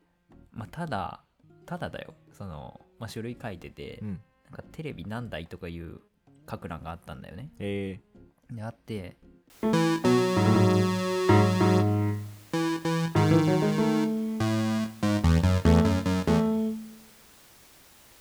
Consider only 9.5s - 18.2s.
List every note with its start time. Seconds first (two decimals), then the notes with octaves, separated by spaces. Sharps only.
9.63 A3
9.73 E3
10.04 B2 F#3
10.36 G#2
10.45 A2
10.55 G#2
11.29 G#2
11.60 G#2
12.54 E3
12.84 E3
13.15 G#2 D#3
13.31 E3
13.47 F#3
13.62 G#3
13.78 A3
14.40 A2
15.03 G#2
15.24 E2
15.44 F#2
15.65 E2 A3
15.85 F#2
16.06 F#2
16.27 E2 A3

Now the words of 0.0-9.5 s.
まあただただだよ。その、まあ、書類書いてて、うん。なんかテレビ何台とかいう書く欄があったんだよね。えであって